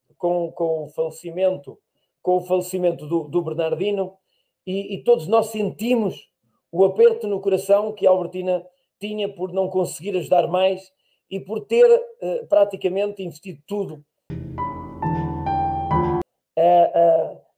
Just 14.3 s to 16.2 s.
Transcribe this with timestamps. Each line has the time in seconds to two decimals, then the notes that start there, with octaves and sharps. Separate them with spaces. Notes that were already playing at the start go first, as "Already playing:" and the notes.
Already playing: F1 E2 C3
14.58 B5
15.02 E1 E2 D3 A5
15.46 G5
15.91 D2 D3 F3 B5